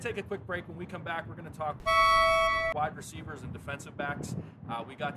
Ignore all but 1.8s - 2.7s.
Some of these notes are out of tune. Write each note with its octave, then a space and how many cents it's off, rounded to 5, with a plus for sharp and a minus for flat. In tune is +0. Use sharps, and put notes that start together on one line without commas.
E5 -10 C#6 +20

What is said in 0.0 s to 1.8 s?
to take a quick break. When we come back, we're going to talk